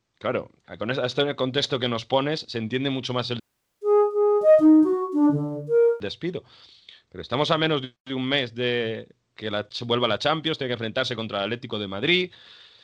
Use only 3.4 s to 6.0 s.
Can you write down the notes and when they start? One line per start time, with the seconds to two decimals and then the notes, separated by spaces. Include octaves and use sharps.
3.83 G#4
4.12 G#4
4.42 D#5
4.60 D#4
4.84 F#4
5.13 D4
5.31 D3
5.69 A#4